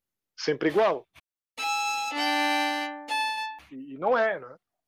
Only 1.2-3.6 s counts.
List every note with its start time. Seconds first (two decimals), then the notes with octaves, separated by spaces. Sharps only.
1.58 G#5 E6
2.13 D4 G5
3.08 A5